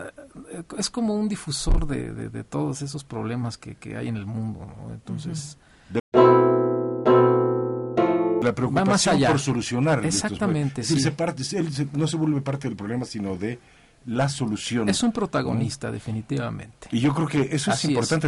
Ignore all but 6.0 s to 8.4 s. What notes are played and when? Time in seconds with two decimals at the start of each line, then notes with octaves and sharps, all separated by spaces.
6.14 B2 A3 C4 E4
7.06 B2 A3 C4 E4
7.97 A2 F3 A3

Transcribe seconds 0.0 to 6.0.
es como un difusor de, de- de todos esos problemas que, que hay en el mundo, ¿no? Entonces, de